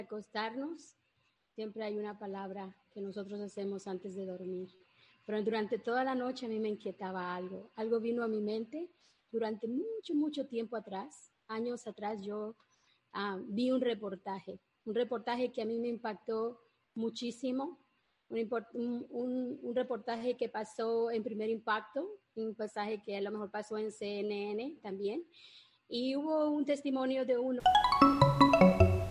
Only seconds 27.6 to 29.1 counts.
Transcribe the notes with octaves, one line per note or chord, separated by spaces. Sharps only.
F#5
G#5
B5
C#6
C#4 E6
C#3 B5
C#4 B5
E5
F#3 C#5
F#2 E5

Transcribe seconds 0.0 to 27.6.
acostarnos, siempre hay una palabra que nosotros hacemos antes de dormir. Pero durante toda la noche a mí me inquietaba algo. Algo vino a mi mente durante mucho, mucho tiempo atrás. Años atrás yo ah, vi un reportaje, un reportaje que a mí me impactó muchísimo un, un, reportaje que pasó en primer impacto, un pasaje que a lo mejor pasó en CNN también. Y hubo un testimonio de un